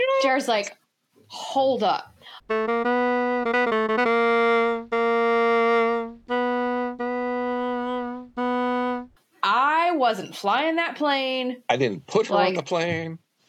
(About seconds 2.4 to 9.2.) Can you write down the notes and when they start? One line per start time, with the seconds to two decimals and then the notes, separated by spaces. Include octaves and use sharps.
2.50 A3
2.68 A#3
2.85 B3
3.45 A#3
3.54 B3
3.66 A#3
3.72 A3
3.89 A3
3.98 B3
4.06 A#3
4.93 A#3
6.30 B3
7.00 B3
8.38 B3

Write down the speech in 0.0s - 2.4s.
JR's like, "Hold up,